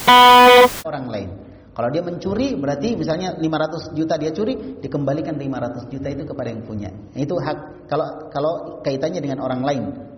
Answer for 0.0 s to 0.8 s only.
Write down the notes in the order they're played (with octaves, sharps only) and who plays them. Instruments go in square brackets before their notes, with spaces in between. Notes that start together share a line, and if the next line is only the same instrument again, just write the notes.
[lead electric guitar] B3 B4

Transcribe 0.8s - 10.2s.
orang lain. Kalau dia mencuri, berarti misalnya 500 juta dia curi, dikembalikan 500 juta itu kepada yang punya. Itu hak. Kalau kalau kaitannya dengan orang lain,